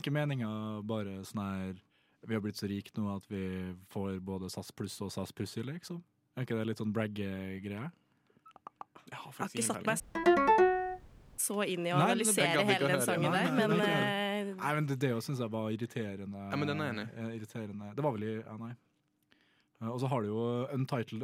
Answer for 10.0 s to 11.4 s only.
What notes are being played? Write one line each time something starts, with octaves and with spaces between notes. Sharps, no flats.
E4
F4
C#4
A4
F#4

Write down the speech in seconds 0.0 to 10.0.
det er ikke meninga bare sånn her Vi har blitt så rike nå at vi får både SAS pluss og SAS Pussy, liksom. Er ikke det litt sånn bragge-greie? jeg har Jeg har ikke satt meg